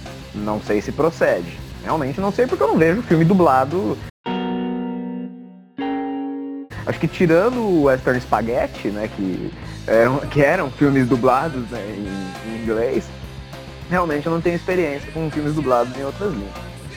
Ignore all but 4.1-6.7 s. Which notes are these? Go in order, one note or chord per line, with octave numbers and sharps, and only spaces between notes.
F#3 G3 B3 F#4 A#4
C#4 G#4 A#4 G5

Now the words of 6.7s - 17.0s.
Acho que tirando o Western Spaghetti, né, que eram, que eram filmes dublados né, em, em inglês, realmente eu não tenho experiência com filmes dublados em outras línguas.